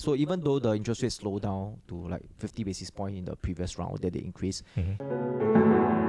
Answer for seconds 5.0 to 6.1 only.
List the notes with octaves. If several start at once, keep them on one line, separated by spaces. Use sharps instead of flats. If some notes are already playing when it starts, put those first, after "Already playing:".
Already playing: C#3 C#4
B2 B3
A2 A3
F#2 F#3
E2 E3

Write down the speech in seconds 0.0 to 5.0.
So even though the interest rate slow down to like 50 basis point in the previous round that they increased, Mhm.